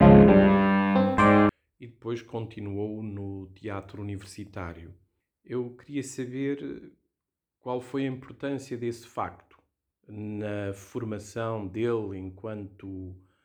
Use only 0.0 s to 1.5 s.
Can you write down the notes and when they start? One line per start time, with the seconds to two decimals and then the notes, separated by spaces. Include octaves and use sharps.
0.01 G#1 C#2 C#3 F3 G#3
0.28 G2 G3
0.95 C4
1.18 G#2 C5 D5 G5